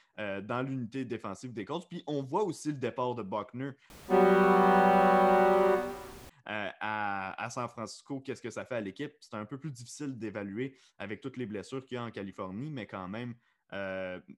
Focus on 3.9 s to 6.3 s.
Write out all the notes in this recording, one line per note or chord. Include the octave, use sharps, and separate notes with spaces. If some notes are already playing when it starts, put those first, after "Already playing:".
F#3 G3 B3